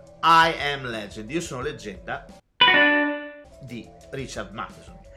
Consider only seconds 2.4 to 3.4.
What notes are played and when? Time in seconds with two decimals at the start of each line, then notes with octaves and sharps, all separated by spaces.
2.61 B4
2.68 F#4
2.74 D4